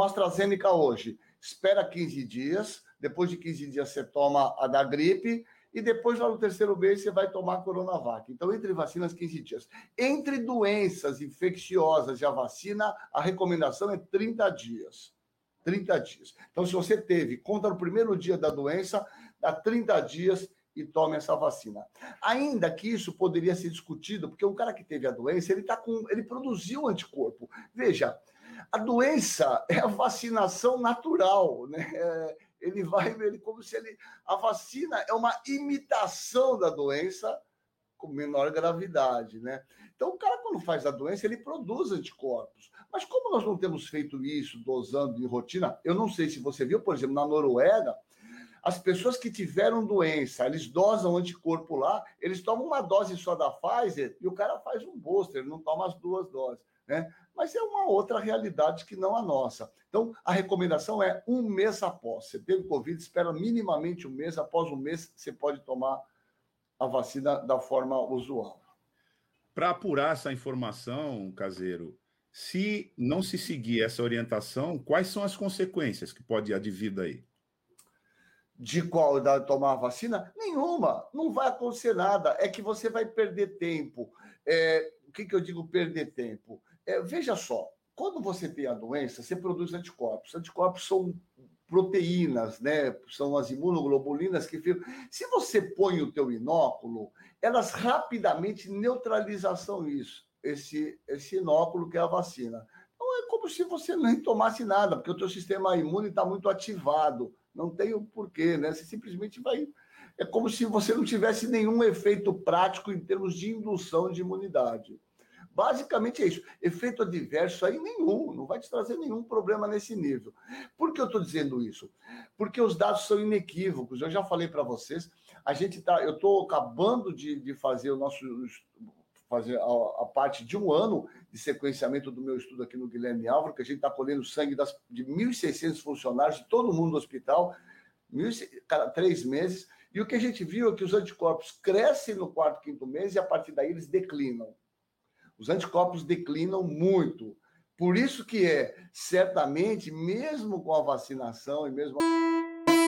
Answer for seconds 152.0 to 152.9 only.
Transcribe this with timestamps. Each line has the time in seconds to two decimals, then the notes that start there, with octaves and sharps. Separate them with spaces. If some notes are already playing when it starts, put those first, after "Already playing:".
Already playing: E4
152.67 E4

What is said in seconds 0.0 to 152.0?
a AstraZeneca hoje, espera 15 dias, depois de 15 dias você toma a da gripe, e depois, lá no terceiro mês, você vai tomar a Coronavac. Então, entre vacinas, 15 dias. Entre doenças infecciosas e a vacina, a recomendação é 30 dias. 30 dias. Então, se você teve conta no primeiro dia da doença, dá 30 dias e tome essa vacina. Ainda que isso poderia ser discutido, porque um cara que teve a doença, ele tá com, ele produziu anticorpo. Veja, a doença é a vacinação natural, né? Ele vai, ele como se ele. A vacina é uma imitação da doença com menor gravidade, né? Então, o cara, quando faz a doença, ele produz anticorpos. Mas como nós não temos feito isso dosando em rotina, eu não sei se você viu, por exemplo, na Noruega, As pessoas que tiveram doença, eles dosam anticorpo lá, eles tomam uma dose só da Pfizer e o cara faz um booster, não toma as duas doses. Né? Mas é uma outra realidade que não a nossa. Então, a recomendação é um mês após. Você teve Covid, espera minimamente um mês. Após um mês, você pode tomar a vacina da forma usual. Para apurar essa informação, caseiro, se não se seguir essa orientação, quais são as consequências que pode advir daí? De qual? Da tomar a vacina? Nenhuma. Não vai acontecer nada. É que você vai perder tempo. É, que, que eu digo perder tempo? É, veja só, quando você tem a doença, você produz anticorpos. Anticorpos são proteínas, né? São as imunoglobulinas que ficam. Se você põe o teu inóculo, elas rapidamente neutralizam isso, esse, esse inóculo que é a vacina. Então é como se você nem tomasse nada, porque o teu sistema imune está muito ativado. Não tem o porquê, né? Você simplesmente vai. É como se você não tivesse nenhum efeito prático em termos de indução de imunidade. Basicamente é isso. Efeito adverso aí nenhum, não vai te trazer nenhum problema nesse nível. Por que eu estou dizendo isso? Porque os dados são inequívocos. Eu já falei para vocês, a gente tá, eu estou acabando de, de fazer o nosso fazer a, a, parte de um ano de sequenciamento do meu estudo aqui no Guilherme Álvaro, que a gente está colhendo sangue das, de 1.600 funcionários de todo mundo do hospital, mil, cada três meses, e o que a gente viu é que os anticorpos crescem no quarto, quinto mês e a partir daí eles declinam. Os anticorpos declinam muito. Por isso que é, certamente, mesmo com a vacinação e mesmo